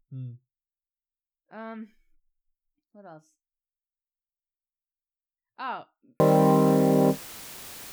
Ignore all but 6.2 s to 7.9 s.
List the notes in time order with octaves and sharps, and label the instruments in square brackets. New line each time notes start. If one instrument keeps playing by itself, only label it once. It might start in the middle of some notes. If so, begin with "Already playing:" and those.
Already playing: [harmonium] D#3 G3 C4